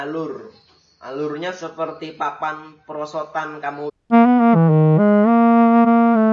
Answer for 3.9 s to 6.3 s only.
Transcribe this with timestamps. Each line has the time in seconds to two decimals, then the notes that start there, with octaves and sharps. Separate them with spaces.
4.12 A#3
4.26 B3
4.40 A#3
4.55 E3
4.70 D#3
4.98 G#3
5.27 A#3
5.86 A#3
6.15 A3